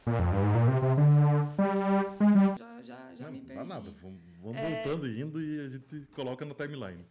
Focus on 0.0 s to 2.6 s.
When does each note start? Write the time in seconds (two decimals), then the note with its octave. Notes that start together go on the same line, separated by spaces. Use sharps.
0.07 A#2
0.19 F2
0.32 G2
0.43 G#2
0.55 A#2
0.68 C3
0.82 C3
0.97 D3
1.58 G3
2.20 G#3
2.35 G3